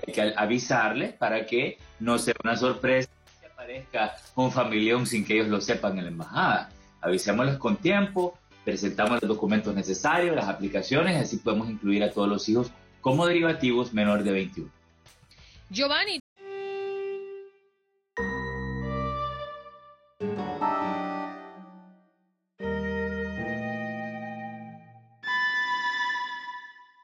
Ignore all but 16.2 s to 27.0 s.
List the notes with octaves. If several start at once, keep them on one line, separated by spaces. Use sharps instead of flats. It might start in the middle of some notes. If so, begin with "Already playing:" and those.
G4
C2 A#4 B5 A#6 B6
D5
A2 D3 G#3 G#4
D#2 D3 F#3 G3 F#4
D4 D#4 G4 D#5 E5 A5 A#5 E6
F#3 E4
D#2 G3 A#4 D#5
A#2 E3 A3 G5
B5 A6